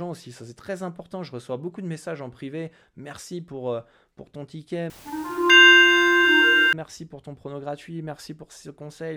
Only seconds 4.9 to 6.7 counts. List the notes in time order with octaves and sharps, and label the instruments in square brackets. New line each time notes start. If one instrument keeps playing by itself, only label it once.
[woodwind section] D4
D#4
F4
F4
[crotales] G6 C7 F7
[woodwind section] F4
D#4
A#4
A#4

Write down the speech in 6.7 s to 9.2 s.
merci pour ton prono gratuit merci pour ce conseil